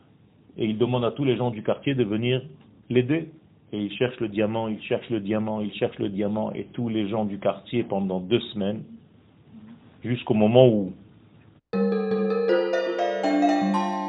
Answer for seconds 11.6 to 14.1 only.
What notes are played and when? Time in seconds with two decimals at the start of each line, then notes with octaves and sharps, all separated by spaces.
11.73 G3 A#4
11.92 A4
12.11 G3 A4
12.30 A#4
12.48 F4 A4 C5
12.73 C5 E5
12.87 F4
12.98 D5 F5
13.23 D4 E5 G5
13.42 F5
13.49 E5 G5
13.62 G3
13.74 A5 C6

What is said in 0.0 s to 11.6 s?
et il demande à tous les gens du quartier de venir l'aider. Et il cherche le diamant, il cherche le diamant, il cherche le diamant et tous les gens du quartier pendant deux semaines, jusqu'au moment où